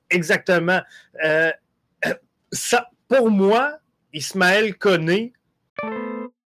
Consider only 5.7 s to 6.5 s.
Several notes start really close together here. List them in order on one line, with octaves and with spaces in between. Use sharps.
D5 A3 A4 C5 B3